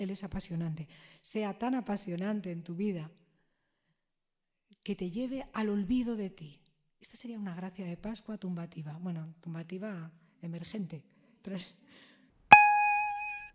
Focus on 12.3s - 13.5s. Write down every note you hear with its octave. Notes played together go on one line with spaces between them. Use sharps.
G#5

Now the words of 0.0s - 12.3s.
Él es apasionante, sea tan apasionante en tu vida que te lleve al olvido de ti. Esta sería una gracia de Pascua tumbativa, bueno, tumbativa emergente